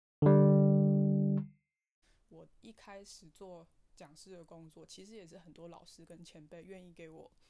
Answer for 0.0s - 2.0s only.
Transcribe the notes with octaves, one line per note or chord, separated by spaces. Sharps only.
D3 G3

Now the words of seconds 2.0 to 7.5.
我一开始做讲师的工作，其实也是很多老师跟前辈愿意给我